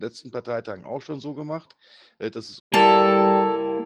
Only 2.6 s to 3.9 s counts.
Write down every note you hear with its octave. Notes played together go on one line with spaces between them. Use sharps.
G3 A#3 E4 A4 A#4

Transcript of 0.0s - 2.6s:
letzten Parteitagen auch schon so gemacht. Äh, Das ist